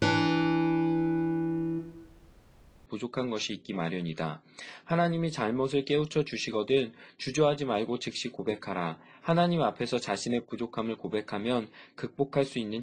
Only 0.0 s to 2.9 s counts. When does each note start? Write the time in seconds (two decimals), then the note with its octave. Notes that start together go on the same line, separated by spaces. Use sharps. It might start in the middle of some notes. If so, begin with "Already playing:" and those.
0.02 E3 D4